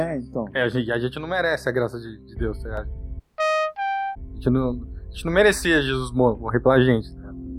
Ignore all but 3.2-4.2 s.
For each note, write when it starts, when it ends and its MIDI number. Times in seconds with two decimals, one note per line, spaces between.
3.39 3.67 75
3.78 4.12 79